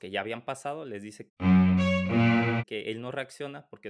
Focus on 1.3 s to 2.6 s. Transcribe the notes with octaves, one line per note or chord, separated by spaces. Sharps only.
F#2
C#5
A#2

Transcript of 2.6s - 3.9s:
que él no reacciona porque